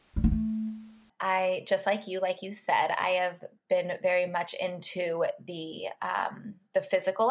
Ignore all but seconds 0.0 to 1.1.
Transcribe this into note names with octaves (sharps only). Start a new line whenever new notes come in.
G3
A#3
A3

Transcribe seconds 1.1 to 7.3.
I just like you, like you said, I have been very much into the um, the physical